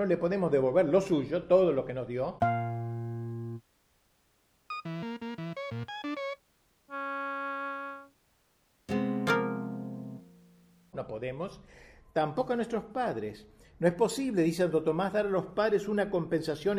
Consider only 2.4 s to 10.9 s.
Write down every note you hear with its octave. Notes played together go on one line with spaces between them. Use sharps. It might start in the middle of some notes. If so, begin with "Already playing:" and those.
A#2 F5
D#6
E3
A#3
A#3
E3
C#5
A#2
G#5
D4
C#5
C#4
C3 G#3 B3
F3 A#3 A#4